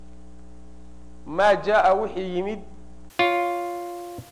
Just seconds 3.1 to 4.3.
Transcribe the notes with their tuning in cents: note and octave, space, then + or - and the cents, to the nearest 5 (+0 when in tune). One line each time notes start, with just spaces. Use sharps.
F4 +0 C#5 +10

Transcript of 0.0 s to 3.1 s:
Maa jaa wixii yimid